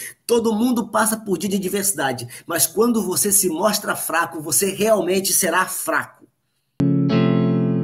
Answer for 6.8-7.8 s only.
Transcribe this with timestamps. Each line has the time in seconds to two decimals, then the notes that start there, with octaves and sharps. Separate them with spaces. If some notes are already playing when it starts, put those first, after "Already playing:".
Already playing: C#3 F3 A3 C#4
7.10 C3 F3 A3 C#4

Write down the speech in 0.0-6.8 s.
Todo mundo passa por dia de adversidade, mas quando você se mostra fraco, você realmente será fraco.